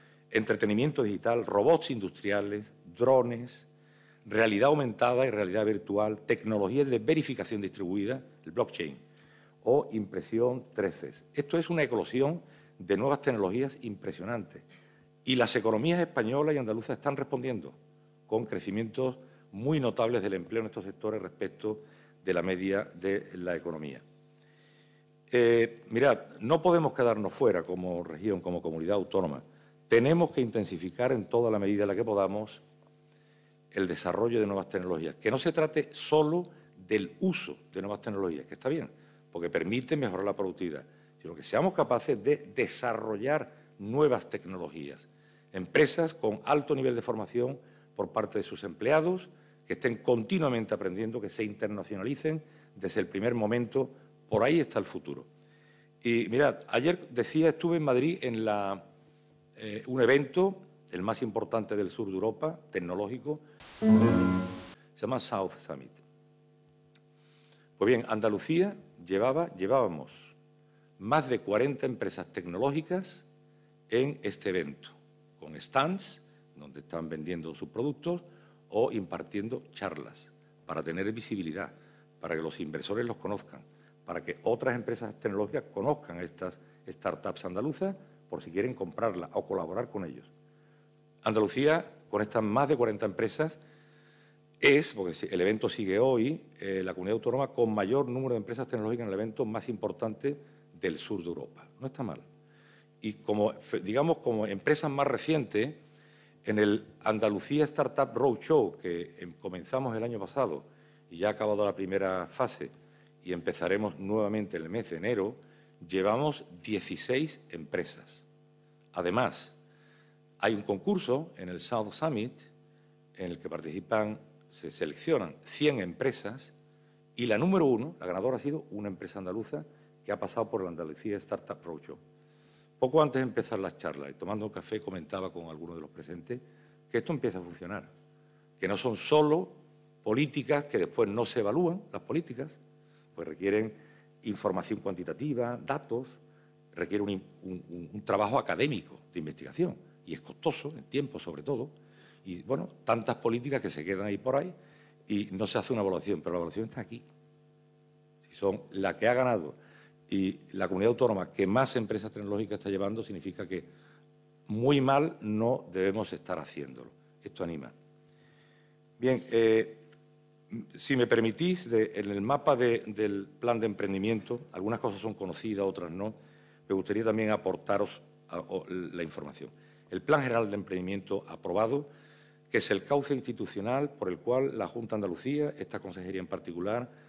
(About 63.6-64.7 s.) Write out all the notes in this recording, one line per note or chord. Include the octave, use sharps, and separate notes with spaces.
A3
A2
F2
A#2
F#2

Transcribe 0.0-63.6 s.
entretenimiento digital, robots industriales, drones, realidad aumentada y realidad virtual, tecnologías de verificación distribuida, el blockchain, o impresión 3D. Esto es una eclosión de nuevas tecnologías impresionantes. Y las economías españolas y andaluzas están respondiendo con crecimientos muy notables del empleo en estos sectores respecto de la media de la economía. Eh, mirad, no podemos quedarnos fuera como región, como comunidad autónoma. Tenemos que intensificar en toda la medida en la que podamos el desarrollo de nuevas tecnologías. Que no se trate solo del uso de nuevas tecnologías, que está bien, porque permite mejorar la productividad, sino que seamos capaces de desarrollar nuevas tecnologías. Empresas con alto nivel de formación por parte de sus empleados, que estén continuamente aprendiendo, que se internacionalicen desde el primer momento. Por ahí está el futuro. Y mirad, ayer decía, estuve en Madrid en eh, un evento, el más importante del sur de Europa, tecnológico,